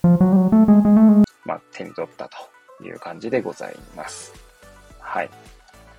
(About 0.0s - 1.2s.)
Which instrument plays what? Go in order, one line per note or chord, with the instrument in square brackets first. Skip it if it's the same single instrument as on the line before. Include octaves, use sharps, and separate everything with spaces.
[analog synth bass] F3
F#3
G3
F#3
A3
G#3
G#3
A3
G#3